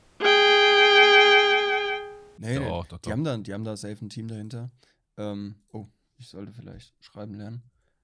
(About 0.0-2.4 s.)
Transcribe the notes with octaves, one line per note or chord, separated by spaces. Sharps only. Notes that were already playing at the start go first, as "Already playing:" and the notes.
G#4 G5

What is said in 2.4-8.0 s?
Nee, Doch, nee. doch, Die, doch. haben da, die haben da safe ein Team dahinter. Ähm, oh, ich sollte vielleicht schreiben lernen.